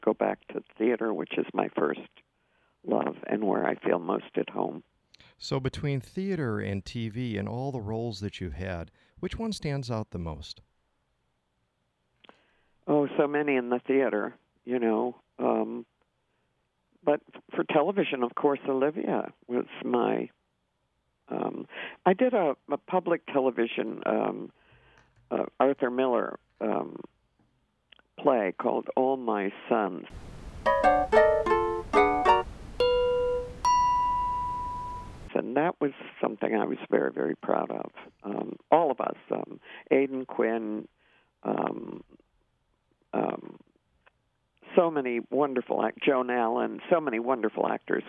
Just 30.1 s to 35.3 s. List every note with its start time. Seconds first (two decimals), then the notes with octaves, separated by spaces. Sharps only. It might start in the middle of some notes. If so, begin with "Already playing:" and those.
30.66 C#5 D#5 B5
30.84 D4 C5 C#5 F#5
31.12 A4 A#4 D5 D#5
31.46 F4 A4
31.93 D4 G#4 B4 F#5
32.25 F#4 A#4 D5 A#5
32.80 B4
33.65 B5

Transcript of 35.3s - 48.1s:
and that was something I was very, very proud of. Um, all of us, um, Aidan Quinn, um, um, so many wonderful act Joan Allen, so many wonderful actors